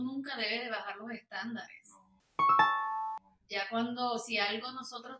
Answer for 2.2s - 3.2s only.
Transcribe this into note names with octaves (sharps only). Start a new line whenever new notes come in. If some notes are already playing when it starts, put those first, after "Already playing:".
C#6
E6
A5